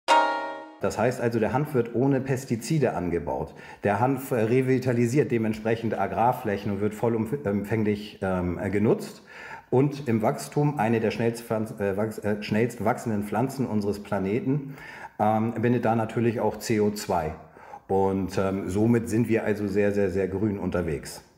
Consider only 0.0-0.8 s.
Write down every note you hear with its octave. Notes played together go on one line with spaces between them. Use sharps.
C3 C#4 D#4 A#4